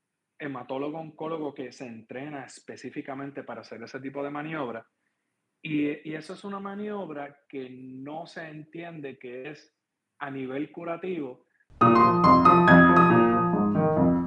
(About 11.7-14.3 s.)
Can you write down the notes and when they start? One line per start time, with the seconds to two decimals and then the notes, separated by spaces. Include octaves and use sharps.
11.81 A#2 D#6
11.95 C6
12.03 F3
12.24 F2 C6
12.45 F3 D#6
12.68 F2 G#6
12.89 F3
12.96 D#6
13.10 A#2
13.32 F3
13.53 G#2
13.75 D#3
13.96 F2